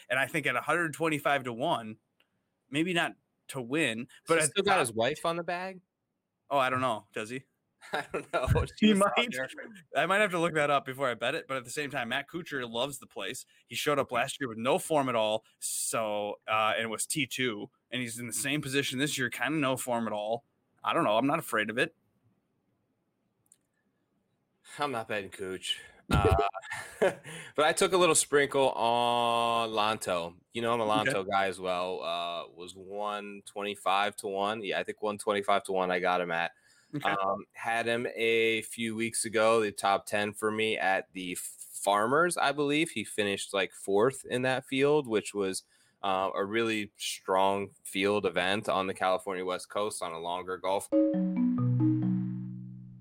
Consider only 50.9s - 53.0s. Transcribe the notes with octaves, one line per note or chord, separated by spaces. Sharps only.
D#4 C#5
F#3
B3
B2
D#4
F#3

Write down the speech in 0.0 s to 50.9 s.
And I think at 125 to one, maybe not to win, but he still got his wife on the bag. Oh, I don't know. Does he? I don't know. he might. I might have to look that up before I bet it. But at the same time, Matt Kuchar loves the place. He showed up last year with no form at all. So uh, and it was T two, and he's in the same position this year, kind of no form at all. I don't know. I'm not afraid of it. I'm not betting Cooch. Uh, but I took a little sprinkle on Lanto. You know, I'm a Lanto okay. guy as well. Uh, was 125 to 1. Yeah, I think 125 to 1 I got him at. Okay. Um, had him a few weeks ago, the top 10 for me at the Farmers, I believe. He finished like fourth in that field, which was uh, a really strong field event on the California West Coast on a longer golf